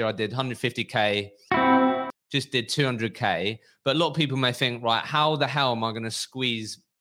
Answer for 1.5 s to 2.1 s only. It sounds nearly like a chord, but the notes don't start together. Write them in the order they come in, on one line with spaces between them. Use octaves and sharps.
F#4 E4 C4